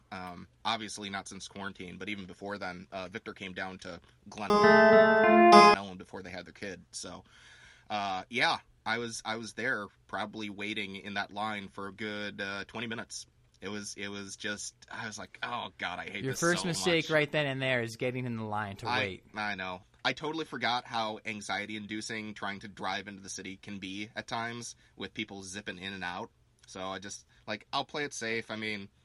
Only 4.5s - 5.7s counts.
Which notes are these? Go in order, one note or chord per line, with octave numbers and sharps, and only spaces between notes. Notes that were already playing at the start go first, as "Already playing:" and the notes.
Already playing: G#3
A3
A3
F4
G#3 G#4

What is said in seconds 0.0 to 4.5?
Um, obviously not since quarantine, but even before then, uh, Victor came down to Glen